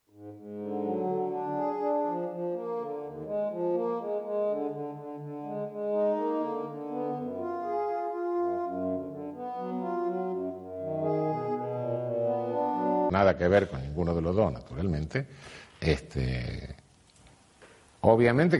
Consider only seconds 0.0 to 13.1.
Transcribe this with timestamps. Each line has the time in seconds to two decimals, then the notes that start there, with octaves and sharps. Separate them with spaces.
0.10 G#2
0.34 G#2
0.59 D3
0.82 F#3
1.07 D3
1.30 D4
1.56 G#4
1.79 D4
2.04 F3
2.29 F3
2.53 A#3
2.77 D3
3.00 D#2
3.25 G#3
3.50 F3
3.73 A#3
3.98 G#3
4.22 G#3
4.46 D3
4.71 D3
4.95 D3
5.20 D3
5.43 G#3
5.68 G#3
5.92 D#4
6.17 A#3
6.40 D3
6.66 D3
6.90 B3
7.14 F#2
7.37 F4
7.63 G#4
7.87 F4
8.10 F4
8.35 F#2
8.60 F#2
8.84 D2
9.08 D3
9.33 B3
9.57 F#3
9.80 F4
10.04 F#3
10.30 F#2
10.53 F#2
10.78 D#3
11.02 G#4
11.27 B2
11.51 B2
11.75 A#2
11.99 A#2
12.23 B3
12.48 D4
12.72 F#3